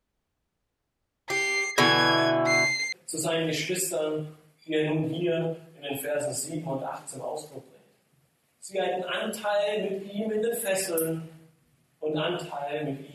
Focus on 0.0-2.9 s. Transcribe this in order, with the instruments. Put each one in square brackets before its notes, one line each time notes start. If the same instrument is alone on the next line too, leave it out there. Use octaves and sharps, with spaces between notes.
[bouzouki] G4 [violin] C7
[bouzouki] B2 D3 E3 [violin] G#6
[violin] C7